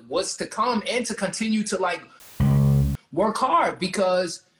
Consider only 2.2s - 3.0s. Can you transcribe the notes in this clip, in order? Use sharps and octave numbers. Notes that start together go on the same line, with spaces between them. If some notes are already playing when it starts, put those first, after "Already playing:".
C#2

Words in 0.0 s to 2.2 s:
what's to come and to continue to like